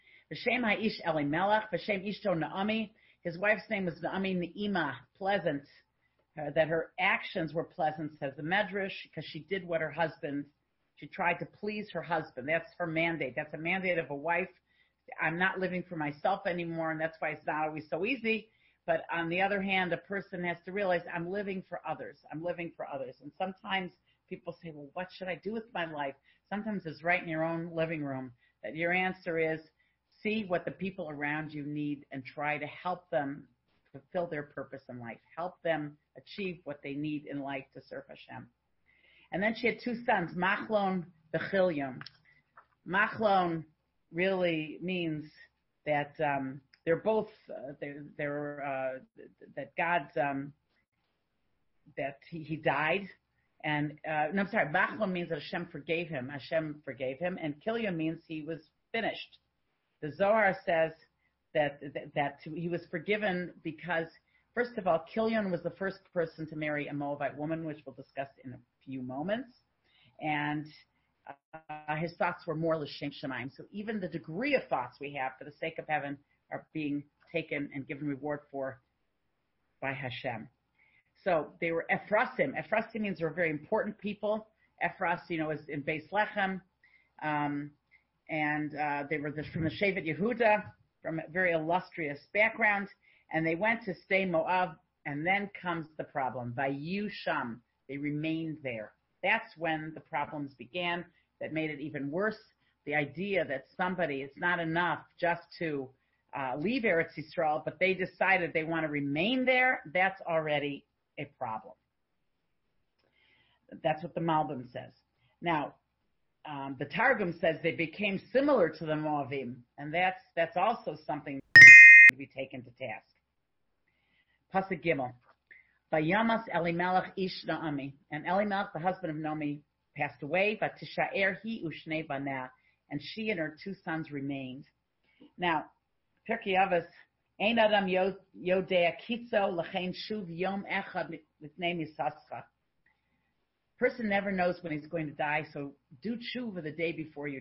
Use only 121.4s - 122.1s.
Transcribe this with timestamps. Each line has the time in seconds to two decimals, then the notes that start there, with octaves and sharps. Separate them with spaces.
121.56 A#6
121.61 C7
121.67 D#7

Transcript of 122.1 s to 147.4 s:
to be taken to task. Pasuk Gimel. Vayamas Elimelech ish Naomi, and Elimelech, the husband of Naomi, passed away. Vatishaer he ushne bana, and she and her two sons remained. Now, Pirkei Avos, Ein Adam Yodea Kitzo Lachain Shuv Yom Echad Mitnei Misascha person never knows when he's going to die, so do tshuva the day before you